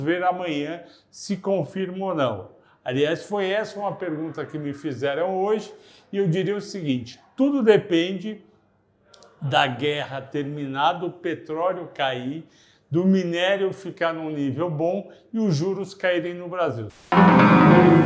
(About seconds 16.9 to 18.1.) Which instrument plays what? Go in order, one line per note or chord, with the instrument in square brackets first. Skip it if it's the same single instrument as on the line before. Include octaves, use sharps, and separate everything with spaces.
[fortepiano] F2
[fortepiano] G2 [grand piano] G3
[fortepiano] G#2
[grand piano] C3
[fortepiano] G#2
[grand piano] G#1
[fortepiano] G#2
[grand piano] G#1
[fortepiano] A#2
[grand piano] E3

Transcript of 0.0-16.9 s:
ver amanhã se confirma ou não. Aliás, foi essa uma pergunta que me fizeram hoje e eu diria o seguinte: tudo depende da guerra terminar, do petróleo cair do minério ficar num nível bom e os juros caírem no Brasil.